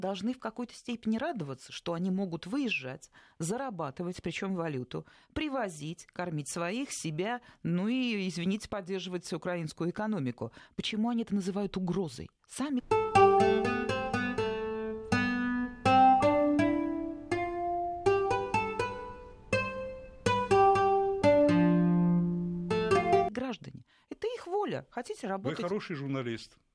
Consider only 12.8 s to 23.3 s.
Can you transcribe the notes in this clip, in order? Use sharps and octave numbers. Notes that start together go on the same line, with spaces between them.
A4
G4
A3
B3
C4
B3
A3
B3
C4
D4
E4
F4
G4
B4
A4
B4
C5
B4
G4
G4
D4
F3
A3
G4
F4
G4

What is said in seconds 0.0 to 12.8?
должны в какой-то степени радоваться, что они могут выезжать, зарабатывать, причем валюту, привозить, кормить своих, себя, ну и, извините, поддерживать украинскую экономику. Почему они это называют угрозой? Сами